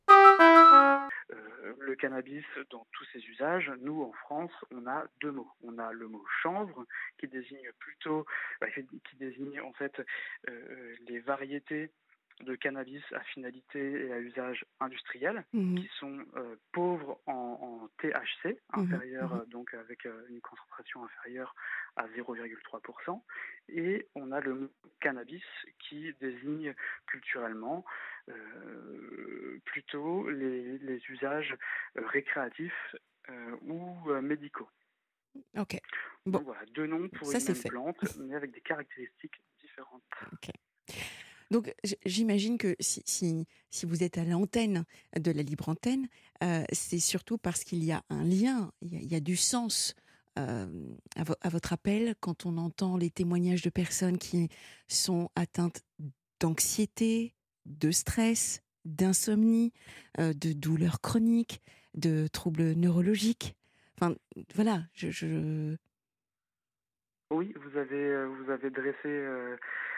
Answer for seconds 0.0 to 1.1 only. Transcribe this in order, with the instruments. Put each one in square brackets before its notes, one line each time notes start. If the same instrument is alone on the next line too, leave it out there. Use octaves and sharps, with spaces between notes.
[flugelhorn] G4 [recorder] D#6
[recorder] E6
[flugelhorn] E4 [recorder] G6
[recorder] E6
[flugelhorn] C#4